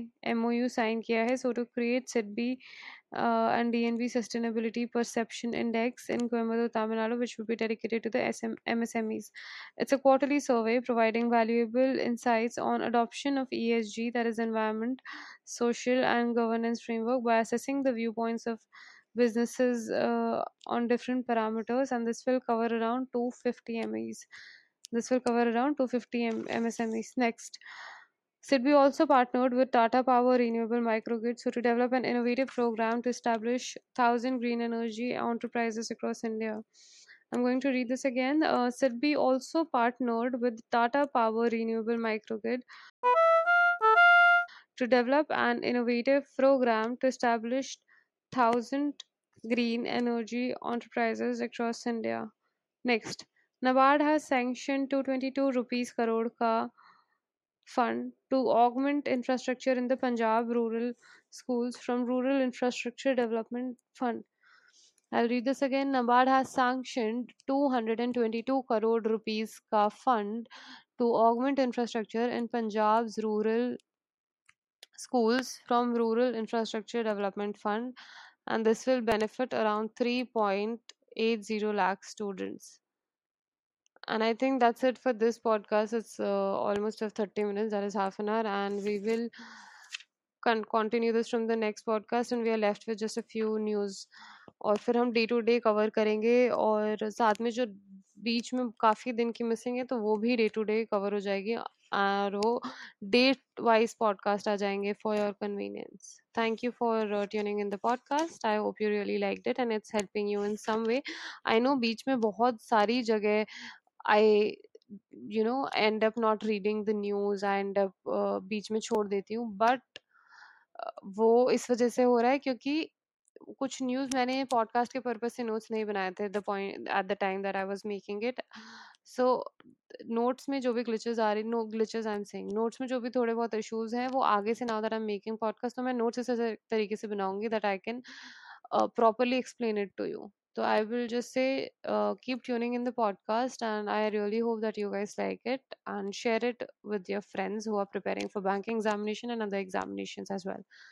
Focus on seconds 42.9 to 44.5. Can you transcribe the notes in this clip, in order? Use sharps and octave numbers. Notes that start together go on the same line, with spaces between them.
B4
E5
F5
A4
F5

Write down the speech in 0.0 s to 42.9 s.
MOU sign किया है so to create SIDBI and DNB Sustainability Perception Index in Coimbatore, Tamil Nadu, which will be dedicated to the SM, MSMEs. It's a quarterly survey providing valuable insights on adoption of ESG, that is environment, social, and governance framework by assessing the viewpoints of businesses uh, on different parameters, and this will cover around 250 MEs. This will cover around 250 M- MSMEs. Next. SIDBI also partnered with Tata Power Renewable Microgrid to develop an innovative program to establish 1,000 green energy enterprises across India. I'm going to read this again. Uh, SIDBI also partnered with Tata Power Renewable Microgrid